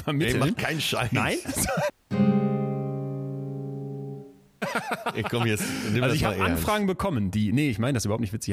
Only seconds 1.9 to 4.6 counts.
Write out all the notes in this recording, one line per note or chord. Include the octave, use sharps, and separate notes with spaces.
C#3 G3 G#3 C5